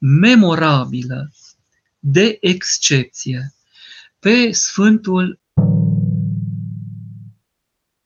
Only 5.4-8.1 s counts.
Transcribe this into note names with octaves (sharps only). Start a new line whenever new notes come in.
A2 D3 E3 F#3